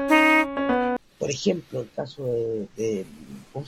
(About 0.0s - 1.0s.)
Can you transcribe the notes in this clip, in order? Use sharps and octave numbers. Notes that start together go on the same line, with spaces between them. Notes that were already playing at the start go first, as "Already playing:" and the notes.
Already playing: C#4
D#4
C#4
B3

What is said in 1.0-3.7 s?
Por ejemplo, el caso de, de ¿cómo